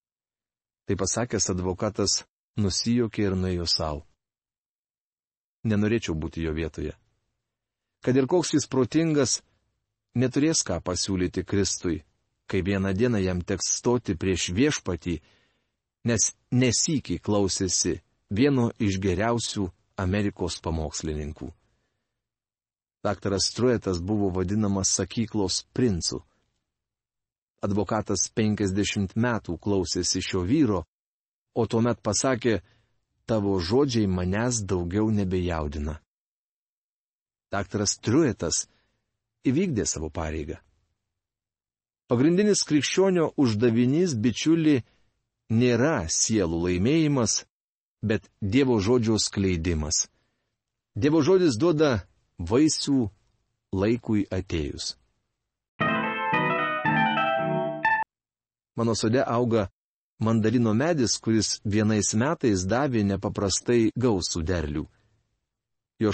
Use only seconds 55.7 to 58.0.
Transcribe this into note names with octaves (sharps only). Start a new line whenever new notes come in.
E3 A3 C4 D#5
C5
B4
A4 C5
D#3 F#3 B3 B4 D#5
E5
D#5 F#5
D#3 A3 C4 A5
G5
F#5
E5 G5
D#3 F#3 A3
A5